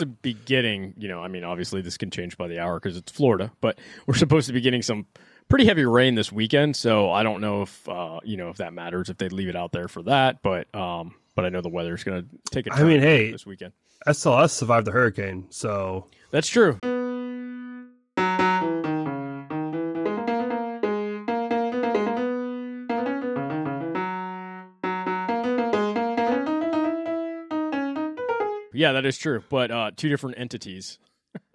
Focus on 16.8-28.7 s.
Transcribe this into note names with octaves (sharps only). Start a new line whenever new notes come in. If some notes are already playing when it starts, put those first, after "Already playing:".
B3
F#3
F#3
E3
D#3
C#3
D#3
E3
E3
G#3
A#3
A#3
B3
A#3
G#3
A#3
A#3
B3
A#3
G#3
A#3
B3
A#3
B3
C#4
B3
C#3
D#3
C#3
E3
F#3
F#3
F#3
A#3
B3
A#3
G#3
A#3
A#3
B3
C#4
D#4
E4
D#4
E4
E4
D#4
C#4
D#4
B4
A#4
G#4